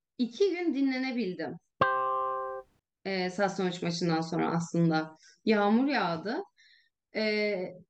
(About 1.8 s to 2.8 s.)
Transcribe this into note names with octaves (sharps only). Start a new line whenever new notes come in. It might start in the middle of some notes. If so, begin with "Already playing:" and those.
G4 C5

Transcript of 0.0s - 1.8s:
iki gün dinlenebildim.